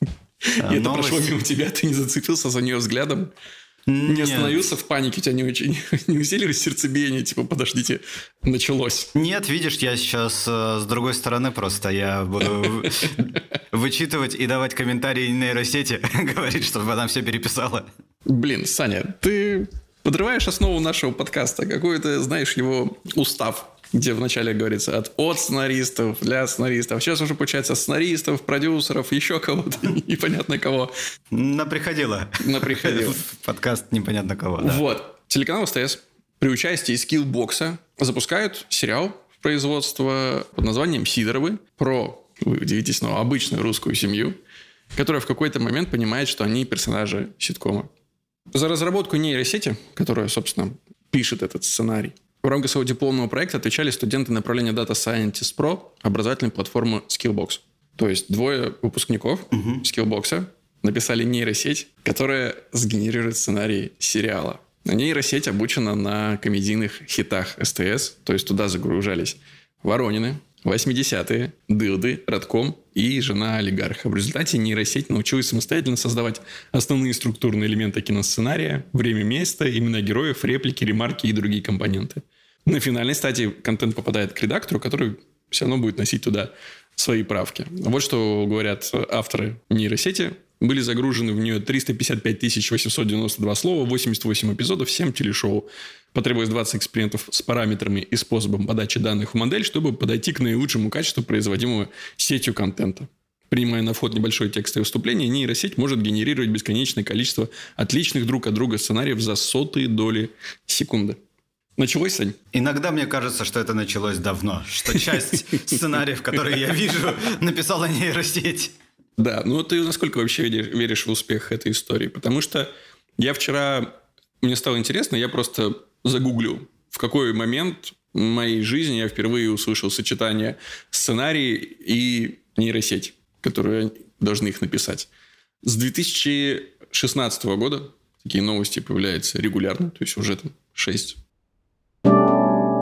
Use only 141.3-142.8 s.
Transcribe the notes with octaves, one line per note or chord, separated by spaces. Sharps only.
B2 G3 A3 C#4 D4 D5
C#4